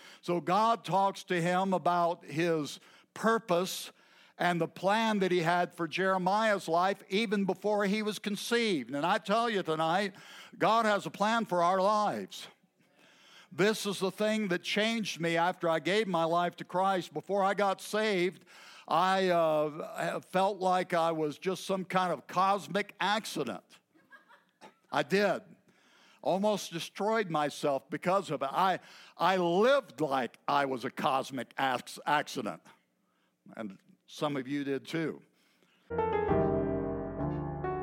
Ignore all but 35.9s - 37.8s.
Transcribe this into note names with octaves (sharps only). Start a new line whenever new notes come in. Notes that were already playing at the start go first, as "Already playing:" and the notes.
Already playing: F2 E3 A#4
A4
G#4
F#1 F#2 D#3 G3 G4
D2 D3 F3
F#4